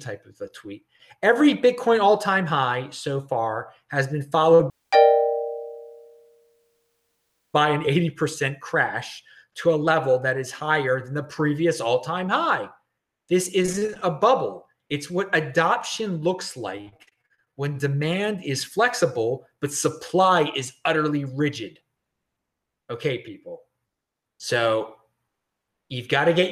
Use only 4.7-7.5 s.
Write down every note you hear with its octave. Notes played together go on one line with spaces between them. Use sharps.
A#4 D5 D#5 G5